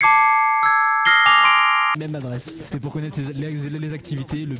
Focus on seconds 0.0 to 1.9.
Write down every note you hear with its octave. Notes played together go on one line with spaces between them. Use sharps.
A5 D6 G#6 C7 C#7
E6 G#6
D#6 F6 A#6 C7 G7
G#5 D6 A#6 F7
C6 D7